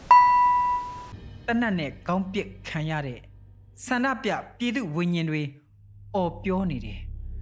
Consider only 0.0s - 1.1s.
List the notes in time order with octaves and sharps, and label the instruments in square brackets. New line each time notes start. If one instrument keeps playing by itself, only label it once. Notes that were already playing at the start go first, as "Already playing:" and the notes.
[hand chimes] B5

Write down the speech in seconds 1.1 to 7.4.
တနတ်နဲ့ကောင်းပစ်ခံရတဲ့ဆန္ဒပြပြည်သူဝိညာဉ်တွေအော်ပြောနေတယ်